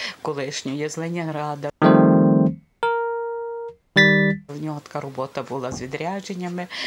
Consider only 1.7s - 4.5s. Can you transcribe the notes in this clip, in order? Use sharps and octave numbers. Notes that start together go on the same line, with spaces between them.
D#3 F3 G3 A3 C4 C5
A#4
D#3 G3 A6 B6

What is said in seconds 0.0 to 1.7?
колишньої, з Ленінграда.